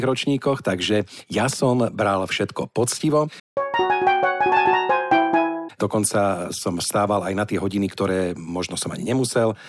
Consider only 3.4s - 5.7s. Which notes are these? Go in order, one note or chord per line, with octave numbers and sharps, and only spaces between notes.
C#5
A#5
F#4
G#5
F#4
G5
C#5 F#5
G#5
F#4
A5
G#5
F#4 A5
A#5
C5 G#5
E4 G5
E4 G#5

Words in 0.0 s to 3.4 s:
ročníkoch, takže ja som bral všetko poctivo,